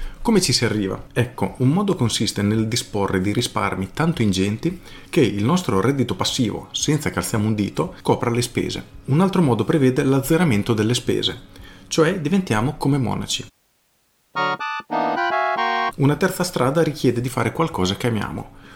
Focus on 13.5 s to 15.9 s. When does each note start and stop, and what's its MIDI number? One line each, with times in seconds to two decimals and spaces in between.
14.36 14.54 50
14.36 14.54 54
14.36 14.54 82
14.36 14.54 85
14.36 14.54 87
14.36 14.54 89
14.60 14.79 81
14.60 14.79 86
14.60 14.79 87
14.60 14.79 90
14.91 15.15 52
14.91 15.15 58
14.91 15.15 59
14.91 15.15 62
14.91 15.15 63
15.16 15.30 65
15.16 15.30 79
15.16 15.30 83
15.16 15.30 90
15.31 15.55 66
15.31 15.55 76
15.31 15.55 77
15.31 15.55 80
15.57 15.89 58
15.57 15.89 66
15.57 15.89 79
15.57 15.89 82
15.57 15.89 84
15.57 15.89 85